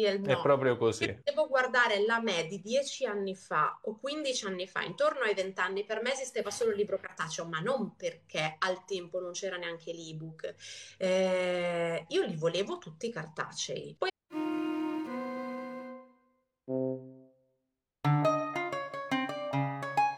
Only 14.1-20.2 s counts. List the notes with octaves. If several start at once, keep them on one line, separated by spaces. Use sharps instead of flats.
D#4 F4
B3 C5
C3
D3
D#5
F4
C#5
C#5
C4
D5
C#3
C#5
G#5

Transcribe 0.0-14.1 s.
e il no. È proprio così. Io devo guardare la me di dieci anni fa o 15 anni fa, intorno ai vent'anni, per me esisteva solo il libro cartaceo, ma non perché al tempo non c'era neanche l'ebook. Eh, io li volevo tutti cartacei. Poi